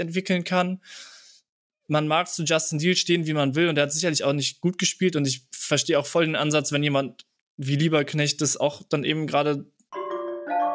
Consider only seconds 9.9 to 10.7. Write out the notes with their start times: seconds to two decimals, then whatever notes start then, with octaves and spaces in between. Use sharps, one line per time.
9.93 F#4 G4 D5 B5 C6
10.10 F4 D5 D6
10.28 D5
10.47 D4 C5 D#5 F5 A5
10.60 D5 D#5 C#6 D6